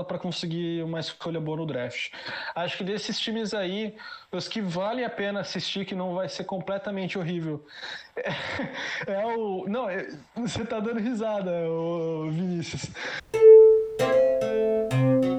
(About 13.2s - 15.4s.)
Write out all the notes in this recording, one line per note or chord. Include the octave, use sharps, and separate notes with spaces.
A4
A#3 C4 E4
C#4
A3
C3
F#3